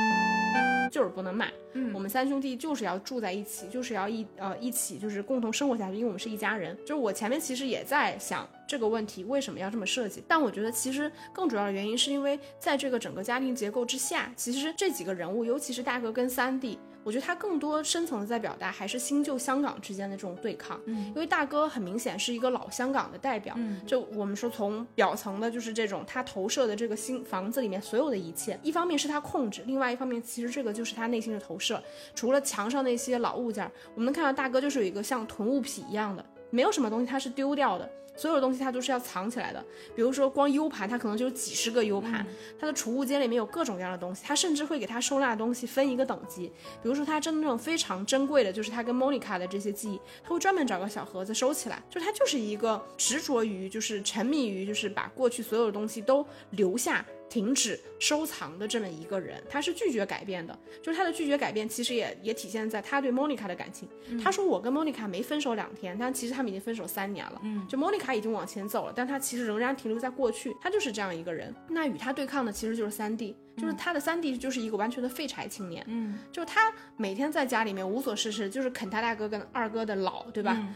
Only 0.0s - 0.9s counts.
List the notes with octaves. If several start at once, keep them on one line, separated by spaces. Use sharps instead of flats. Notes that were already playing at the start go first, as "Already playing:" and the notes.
Already playing: A3 A5
F#2
B3 G5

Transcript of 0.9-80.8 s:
就是不能卖，嗯，我们三兄弟就是要住在一起，就是要一呃一起就是共同生活下去，因为我们是一家人。就是我前面其实也在想这个问题为什么要这么设计，但我觉得其实更主要的原因是因为在这个整个家庭结构之下，其实这几个人物，尤其是大哥跟三弟。我觉得他更多深层的在表达还是新旧香港之间的这种对抗，嗯，因为大哥很明显是一个老香港的代表，嗯，就我们说从表层的就是这种他投射的这个新房子里面所有的一切，一方面是他控制，另外一方面其实这个就是他内心的投射。除了墙上那些老物件，我们能看到大哥就是有一个像囤物癖一样的，没有什么东西他是丢掉的。所有的东西它都是要藏起来的，比如说光 U 盘，它可能就有几十个 U 盘，它的储物间里面有各种各样的东西，它甚至会给它收纳的东西分一个等级，比如说它真的那种非常珍贵的，就是它跟 Monica 的这些记忆，他会专门找个小盒子收起来，就他就是一个执着于，就是沉迷于，就是把过去所有的东西都留下。停止收藏的这么一个人，他是拒绝改变的。就是他的拒绝改变，其实也也体现在他对 Monica 的感情。他说：“我跟 Monica 没分手两天，但其实他们已经分手三年了。嗯，就 Monica 已经往前走了，但他其实仍然停留在过去。他就是这样一个人。那与他对抗的其实就是三弟。”就是他的三弟就是一个完全的废柴青年，嗯，就他每天在家里面无所事事，就是啃他大哥跟二哥的老，对吧？